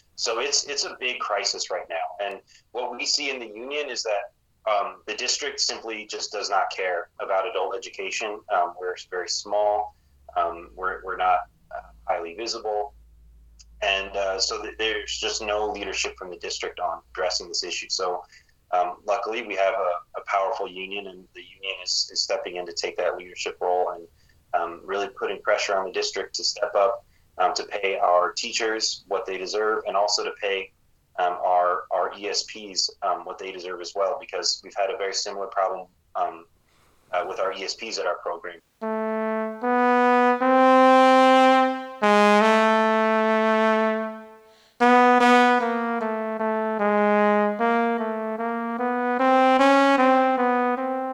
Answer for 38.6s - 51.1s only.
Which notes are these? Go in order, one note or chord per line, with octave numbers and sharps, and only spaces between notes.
A3
B3
C4
G#3
A3
B3
B3
A#3
A3
A3
G#3
A#3
A3
A#3
B3
C4
C#4
C4
B3
C4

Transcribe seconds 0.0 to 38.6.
So it's it's a big crisis right now. And what we see in the union is that um, the district simply just does not care about adult education. Um, we're very small. Um, we're, we're not uh, highly visible. And uh, so th- there's just no leadership from the district on addressing this issue. So um, luckily, we have a, a, powerful union, and the union is, is, stepping in to take that leadership role and um, really putting pressure on the district to step up um, to pay our teachers what they deserve and also to pay um, our, our ESPs um, what they deserve as well, because we've had a very similar problem um, uh, with our ESPs at our program.